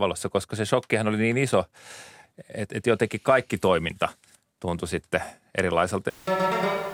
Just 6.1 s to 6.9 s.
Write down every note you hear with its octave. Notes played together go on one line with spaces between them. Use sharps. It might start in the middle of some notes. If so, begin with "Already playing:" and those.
F#3
F#3
A3
G3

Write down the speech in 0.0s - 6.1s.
valossa, koska se shokkihan oli niin iso, että, että jotenkin kaikki toiminta tuntui sitten erilaiselta